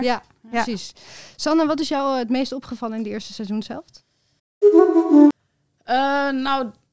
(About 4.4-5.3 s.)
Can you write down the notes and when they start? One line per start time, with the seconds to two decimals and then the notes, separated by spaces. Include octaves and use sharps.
4.62 G#4
4.72 E4
4.78 F#4
4.93 E4
5.10 D4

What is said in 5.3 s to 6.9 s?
Uh, nou,